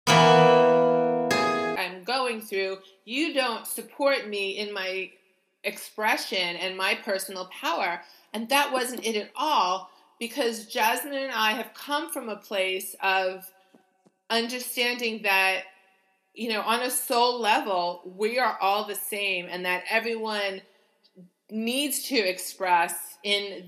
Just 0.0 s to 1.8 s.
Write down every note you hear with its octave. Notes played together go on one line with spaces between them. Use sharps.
E3 A#3 B3
G#4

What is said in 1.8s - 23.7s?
I'm going through. You don't support me in my expression and my personal power. And that wasn't it at all because Jasmine and I have come from a place of understanding that, you know, on a soul level, we are all the same and that everyone needs to express in